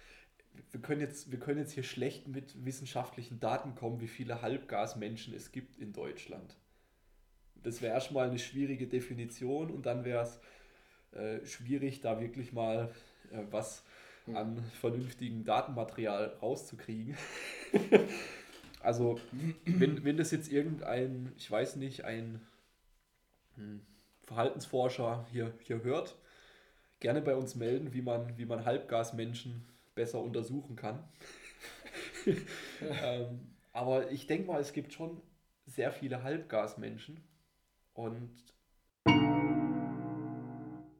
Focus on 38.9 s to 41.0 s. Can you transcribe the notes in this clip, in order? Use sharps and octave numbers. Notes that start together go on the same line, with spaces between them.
B1 D3 A#5 C#7 F7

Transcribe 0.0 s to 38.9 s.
wir können, jetzt, wir können jetzt hier schlecht mit wissenschaftlichen Daten kommen, wie viele Halbgasmenschen es gibt in Deutschland. Das wäre erstmal eine schwierige Definition und dann wäre es äh, schwierig, da wirklich mal äh, was hm. an vernünftigem Datenmaterial rauszukriegen. also, wenn, wenn das jetzt irgendein, ich weiß nicht, ein hm, Verhaltensforscher hier, hier hört, gerne bei uns melden, wie man, wie man Halbgasmenschen besser untersuchen kann. ähm, aber ich denke mal, es gibt schon sehr viele Halbgasmenschen und